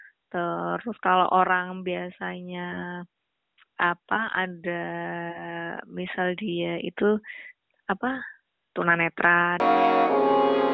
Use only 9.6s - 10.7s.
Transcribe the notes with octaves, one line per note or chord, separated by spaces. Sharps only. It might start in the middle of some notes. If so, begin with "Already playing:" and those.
Already playing: C#3 F#3 A#3 D#4
C3 F3 A#3 C#4 G#4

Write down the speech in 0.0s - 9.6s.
Terus kalau orang biasanya apa ada misal dia itu apa tunanetra